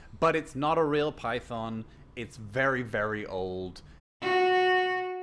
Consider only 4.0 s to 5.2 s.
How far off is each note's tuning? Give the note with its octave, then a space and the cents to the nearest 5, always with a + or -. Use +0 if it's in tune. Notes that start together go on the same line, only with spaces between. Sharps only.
F#4 -10